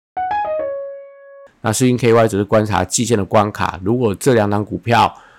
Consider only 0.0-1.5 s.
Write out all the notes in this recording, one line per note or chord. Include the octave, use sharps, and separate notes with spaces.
F#5
G#5
D#5
C#5